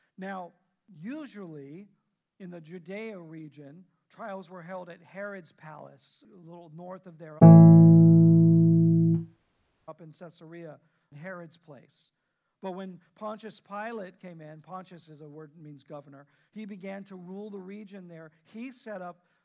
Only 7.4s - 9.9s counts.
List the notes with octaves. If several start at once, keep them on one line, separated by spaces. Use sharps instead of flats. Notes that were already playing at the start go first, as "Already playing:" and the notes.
A2 E3 E4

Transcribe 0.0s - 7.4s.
Now, usually in the Judea region, trials were held at Herod's palace, a little north of there,